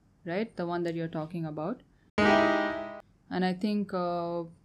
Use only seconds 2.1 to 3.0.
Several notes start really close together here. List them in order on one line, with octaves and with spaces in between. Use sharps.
G#3 D#4 G4 E4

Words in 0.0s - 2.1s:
right? The one that you're talking about.